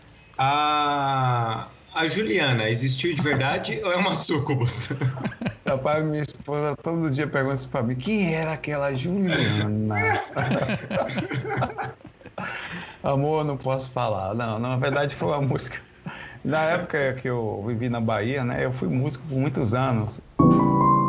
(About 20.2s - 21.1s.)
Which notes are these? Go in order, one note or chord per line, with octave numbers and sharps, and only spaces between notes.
C#3 E3 G3 B3 C#6
B5
C6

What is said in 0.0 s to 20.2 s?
a, a Juliana existiu de verdade ou é uma sucubus? Rapaz, minha esposa todo dia pergunta isso pra mim: quem era aquela Juliana? Amor, não posso falar. Não, na verdade foi uma música. Na época que eu vivi na Bahia, né, eu fui músico por muitos anos.